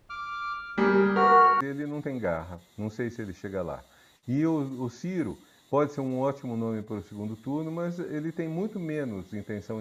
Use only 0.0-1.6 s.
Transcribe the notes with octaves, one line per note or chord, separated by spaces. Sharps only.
D6 F6
G3 G#4 A#4
F#4 A#4 F6